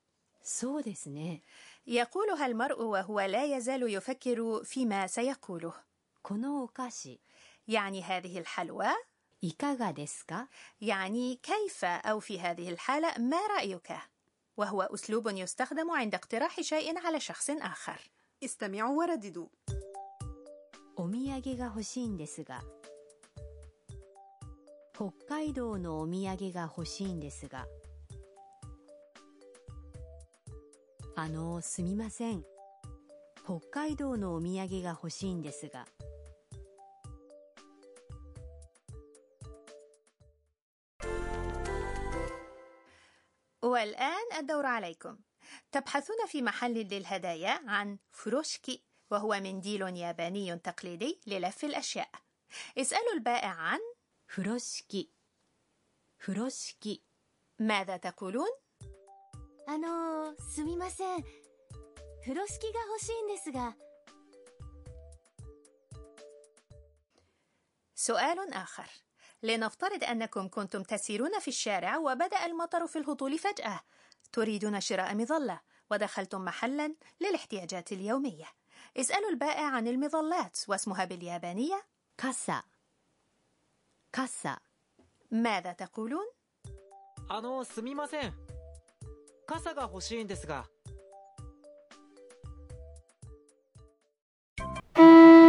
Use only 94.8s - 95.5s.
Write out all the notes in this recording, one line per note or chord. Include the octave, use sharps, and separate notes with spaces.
E4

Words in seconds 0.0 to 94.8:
そうですね يقولها المرء وهو لا يزال يفكر فيما سيقوله このお菓子 يعني هذه الحلوى いかがですか يعني كيف أو في هذه الحالة ما رأيك؟ وهو أسلوب يستخدم عند اقتراح شيء على شخص آخر استمعوا ورددوا お土産が欲しいんですが北海道のお土産が欲しいんですがあのすみません北海道のお土産が欲しいんですが والآن الدور عليكم تبحثون في محل للهدايا عن فروشكي وهو منديل ياباني تقليدي للف الأشياء اسألوا البائع عن 風呂敷風呂敷 ماذا تقولون؟ あのー、すみません風呂敷が欲しいんですが سؤال آخر لنفترض أنكم كنتم تسيرون في الشارع وبدأ المطر في الهطول فجأة تريدون شراء مظلة ودخلتم محلا للاحتياجات اليومية اسألوا البائع عن المظلات واسمها باليابانية 傘傘 ماذا تقولون؟ あの、すみません。傘が欲しいんですが。